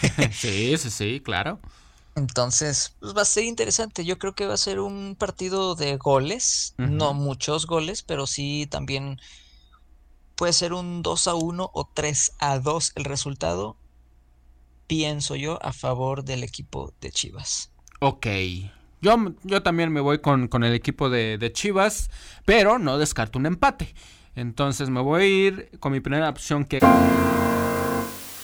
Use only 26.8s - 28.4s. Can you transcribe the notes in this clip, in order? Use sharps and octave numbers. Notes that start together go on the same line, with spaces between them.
F#1 F2 A#3 F5 G5 C6